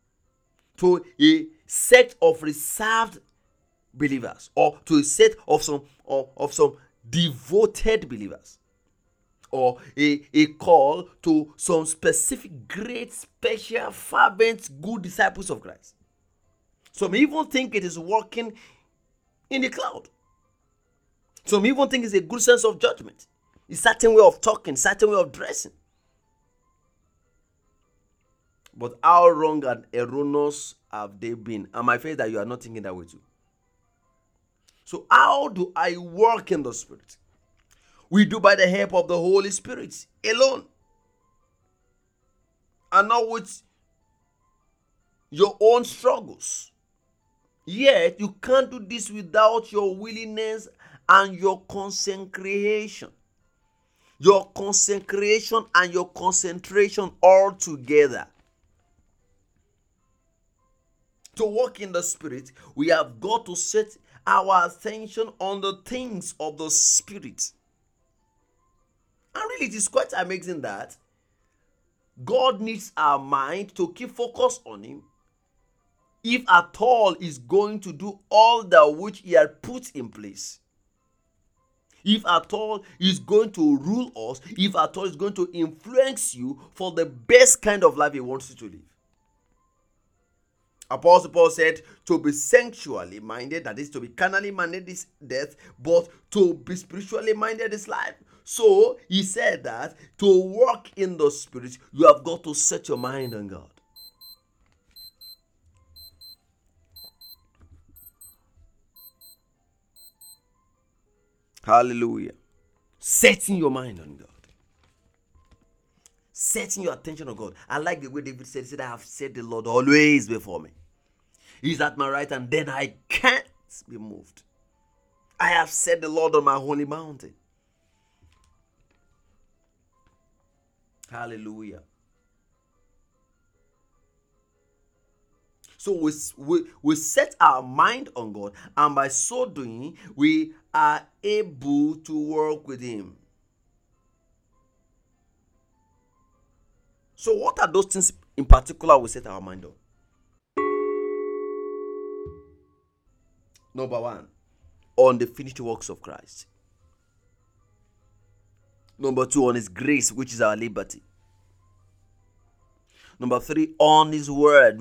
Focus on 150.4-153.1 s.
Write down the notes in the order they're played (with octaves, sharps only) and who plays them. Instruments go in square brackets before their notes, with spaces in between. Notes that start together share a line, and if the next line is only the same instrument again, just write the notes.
[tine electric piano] D4 F#4 G#4 C#6 B6